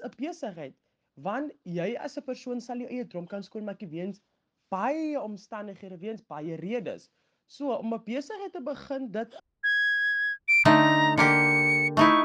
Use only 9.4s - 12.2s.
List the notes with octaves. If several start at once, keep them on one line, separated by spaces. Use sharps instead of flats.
G#6
D7
D3 A3 D#4 A#5
D3 A#3 G4 C#7
A3 D#4 E4 C#6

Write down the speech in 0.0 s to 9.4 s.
'n besigheid want jy as 'n persoon sal jou eie drom kan skoonmaak weens baie omstandighede, weens baie redes. So om 'n besigheid te begin, dit